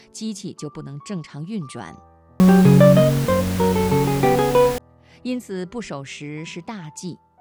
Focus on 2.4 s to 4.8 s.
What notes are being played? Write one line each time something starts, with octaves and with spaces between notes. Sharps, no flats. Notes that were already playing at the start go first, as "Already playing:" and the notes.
Already playing: F#3
G4
C#3 G#4
D5
A#3 D#5
F#2 C5
F#3 A#4
A4
C#3 A4
G#4
B3 G4
G#4
B4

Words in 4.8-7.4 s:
因此，不守时是大忌，